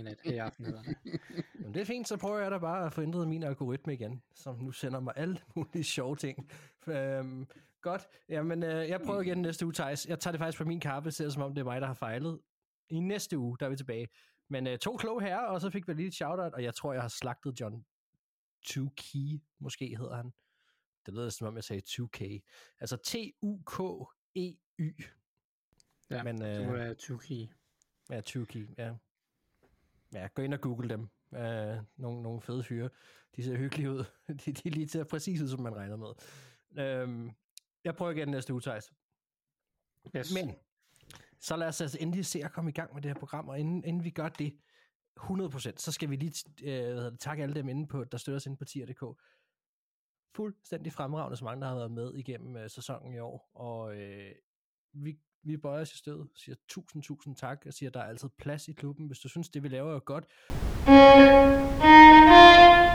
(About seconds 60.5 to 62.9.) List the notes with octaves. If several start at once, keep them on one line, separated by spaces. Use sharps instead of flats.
C#4
D#4
F4